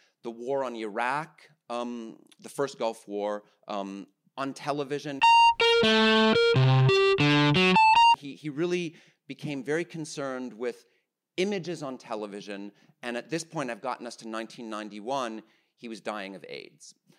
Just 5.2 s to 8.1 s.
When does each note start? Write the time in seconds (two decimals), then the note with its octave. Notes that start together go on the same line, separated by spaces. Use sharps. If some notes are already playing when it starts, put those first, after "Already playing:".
5.23 A#5
5.61 A#4
5.83 A3
6.35 A#4
6.56 C3
6.89 G4
7.20 D3
7.56 F#3
7.76 A5
7.96 A#5